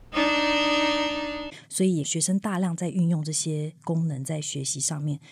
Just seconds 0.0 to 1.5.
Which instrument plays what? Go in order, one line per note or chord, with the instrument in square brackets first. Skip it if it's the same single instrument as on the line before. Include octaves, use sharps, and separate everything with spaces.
[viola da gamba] D4 D#4